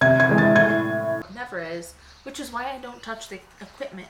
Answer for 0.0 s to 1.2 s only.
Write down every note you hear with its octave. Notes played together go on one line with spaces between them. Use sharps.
C3 G#6
G#6
E3 G#3
A6
A2 G#6